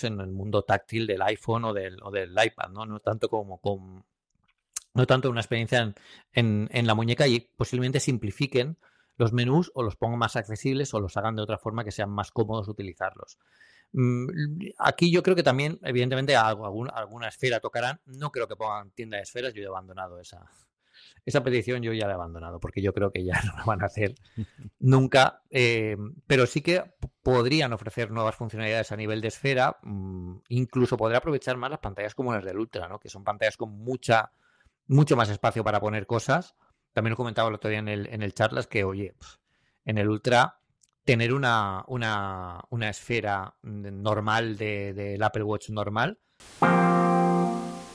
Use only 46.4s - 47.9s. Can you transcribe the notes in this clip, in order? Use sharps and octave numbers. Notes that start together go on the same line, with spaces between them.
F3 A#3 C4 G4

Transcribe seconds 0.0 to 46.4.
en el mundo táctil del iPhone o del, o del iPad, ¿no? No tanto como con no tanto una experiencia en, en la muñeca y posiblemente simplifiquen los menús o los pongan más accesibles o los hagan de otra forma que sean más cómodos utilizarlos. Mm, aquí yo creo que también, evidentemente, alguna, alguna esfera tocarán. No creo que pongan tienda de esferas. Yo he abandonado esa, esa petición, yo ya la he abandonado porque yo creo que ya no la van a hacer nunca. Eh, pero sí que podrían ofrecer nuevas funcionalidades a nivel de esfera. Mm, incluso podrá aprovechar más las pantallas como las del Ultra, ¿no? que son pantallas con mucha, mucho más espacio para poner cosas. También lo comentaba el otro día en el, en el charlas que, oye, en el Ultra tener una, una, una esfera normal del de, Apple Watch normal